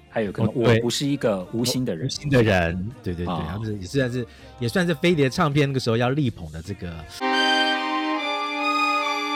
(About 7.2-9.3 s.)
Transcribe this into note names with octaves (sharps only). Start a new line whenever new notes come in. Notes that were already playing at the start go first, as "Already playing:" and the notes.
Already playing: C4 D#4 G4
G6
C6
D4 G#4 D6
D#6
D6